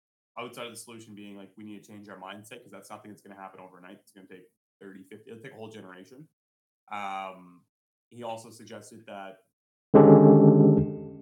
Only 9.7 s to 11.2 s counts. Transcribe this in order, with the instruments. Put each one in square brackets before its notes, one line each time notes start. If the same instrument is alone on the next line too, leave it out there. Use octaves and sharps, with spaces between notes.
[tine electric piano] D3 D#3 G#3 C#4 G4 A4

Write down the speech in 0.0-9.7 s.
outside of the solution being like we need to change our mindset because that's something that's going to happen overnight. It's going to take 30, 50, it'll take a whole generation. Um, he also suggested that